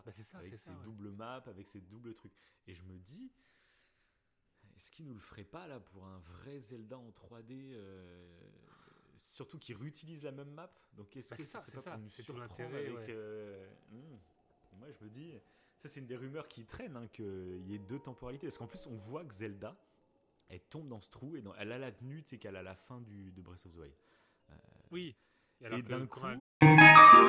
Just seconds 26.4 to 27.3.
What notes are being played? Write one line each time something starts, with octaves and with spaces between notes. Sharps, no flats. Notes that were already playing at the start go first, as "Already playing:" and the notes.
D#3
D#4 G#5
D#5 D6 D#6
A#3 F4 G4 A#4